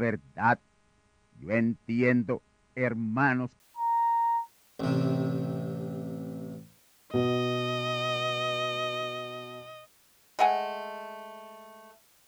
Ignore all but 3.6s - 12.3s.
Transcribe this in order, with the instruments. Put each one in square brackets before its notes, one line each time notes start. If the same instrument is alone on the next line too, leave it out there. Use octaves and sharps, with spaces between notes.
[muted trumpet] A#5
[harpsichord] A1 C3
[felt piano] B2 [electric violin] D#5
[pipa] G#3 A3 F#5 G#5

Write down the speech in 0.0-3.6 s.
verdad. Yo entiendo, hermanos,